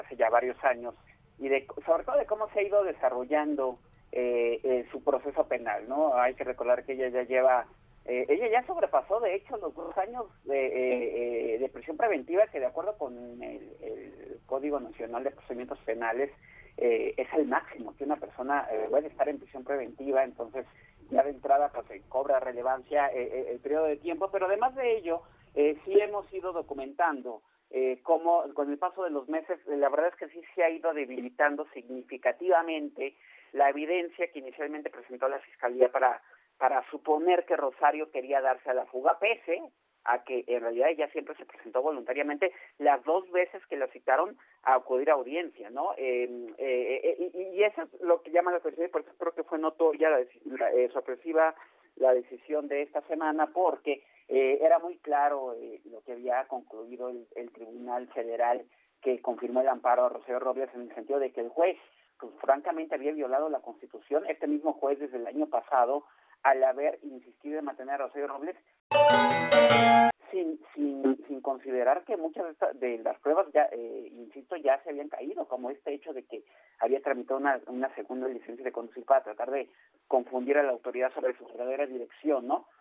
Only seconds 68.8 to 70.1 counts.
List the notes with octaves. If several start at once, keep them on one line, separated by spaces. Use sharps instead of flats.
D5 A5
B3 G#4
E3
A#3 D4 E4 F#5
A#3 A4 F5 G#5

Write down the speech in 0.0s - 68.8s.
hace ya varios años y de sobre todo de cómo se ha ido desarrollando su proceso penal, ¿no? Hay que recordar que ella ya lleva ella ya sobrepasó, de hecho, los dos años de, de prisión preventiva que de acuerdo con el Código Nacional de Procedimientos Penales eh, es el máximo que una persona eh, puede estar en prisión preventiva, entonces ya de entrada pues cobra relevancia eh, el periodo de tiempo, pero además de ello, sí hemos ido documentando cómo con el paso de los meses, la verdad es que sí se ha ido debilitando significativamente la evidencia que inicialmente presentó la Fiscalía para, para suponer que Rosario quería darse a la fuga, pese a que en realidad ella siempre se presentó voluntariamente las dos veces que la citaron a acudir a audiencia, ¿no? Em, eh, eh, y, eso es lo que llama la atención y por eso creo que fue notoria, la, eh, sorpresiva la decisión de esta semana porque era muy claro lo que había concluido el, el, Tribunal Federal que confirmó el amparo a Rocío Robles en el sentido de que el juez, pues francamente había violado la Constitución, este mismo juez desde el año pasado al haber insistido en mantener a Rocío Robles